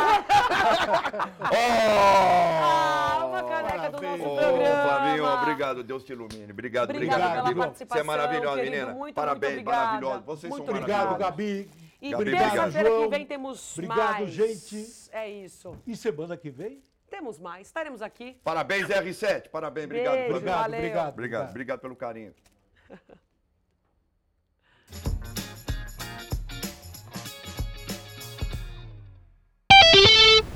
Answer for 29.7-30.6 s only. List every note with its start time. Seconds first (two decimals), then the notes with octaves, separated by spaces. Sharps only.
29.71 G5
29.82 E5
29.94 G4
30.05 A4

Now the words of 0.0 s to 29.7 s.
Ah, uma caneca do nosso Ô, programa. Flavinho, obrigado. Deus te ilumine. Obrigado, Obrigado obrigado. pela participação, Você é maravilhosa, querido. menina. Muito, Parabéns, obrigada. maravilhosa. Vocês Muito são Obrigado, maravilhosos. Gabi. E Gabi, terça-feira que João. vem temos Obrigado, mais. gente. É isso. E semana que vem? Temos mais. Estaremos aqui. Parabéns, R7. Parabéns, obrigado. Beijo, Flavinho. Obrigado, valeu. obrigado. Obrigado, obrigado pelo carinho.